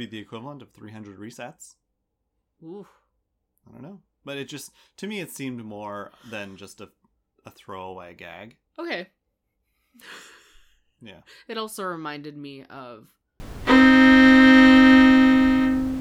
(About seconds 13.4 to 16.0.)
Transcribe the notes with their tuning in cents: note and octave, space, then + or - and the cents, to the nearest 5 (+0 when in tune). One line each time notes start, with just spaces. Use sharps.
C4 +0 D#4 +0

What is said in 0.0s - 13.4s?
the equivalent of 300 resets. Ooh. I don't know, but it just to me it seemed more than just a a throwaway gag. Okay. Yeah, It also reminded me of